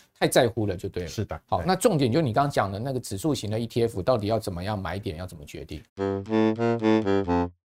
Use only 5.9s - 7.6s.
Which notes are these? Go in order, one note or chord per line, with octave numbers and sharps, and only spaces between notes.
G2
A2
A#2
A2
G2
F2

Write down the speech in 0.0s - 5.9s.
太在乎了就对了。是的，好，那重点就是你刚刚讲的那个指数型的 ETF，到底要怎么样买点，要怎么决定？